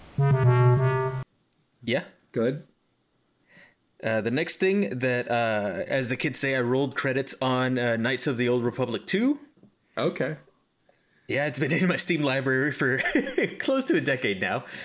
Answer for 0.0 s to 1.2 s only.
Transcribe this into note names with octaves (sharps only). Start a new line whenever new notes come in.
C#3
C3
B2
C3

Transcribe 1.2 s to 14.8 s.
yeah. good. Uh, the next thing that, uh, as the kids say, I rolled credits on uh, Knights of the Old Republic 2. Okay. Yeah, it's been in my Steam library for close to a decade now,